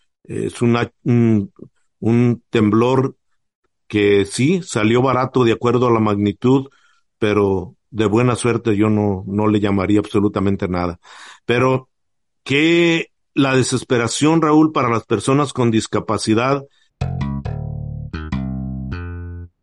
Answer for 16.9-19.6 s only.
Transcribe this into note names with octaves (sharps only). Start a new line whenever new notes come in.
F1
C#2
D1
D#2
C2
F2